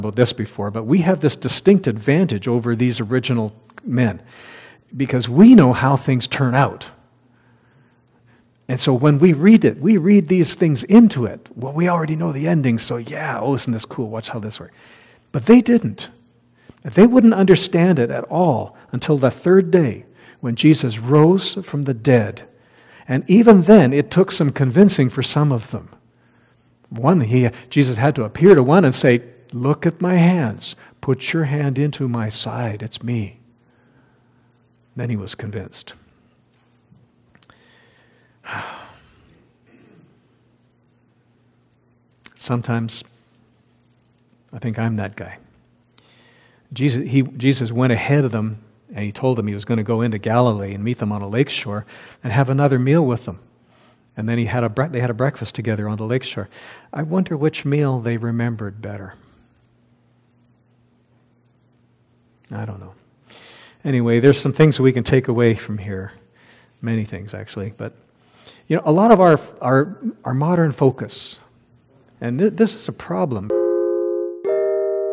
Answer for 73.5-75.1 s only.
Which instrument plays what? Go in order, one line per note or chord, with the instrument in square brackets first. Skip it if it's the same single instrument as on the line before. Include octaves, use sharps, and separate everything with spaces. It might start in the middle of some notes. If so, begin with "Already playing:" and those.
Already playing: [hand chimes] F4 G#4 C5
G4 A#4 D#5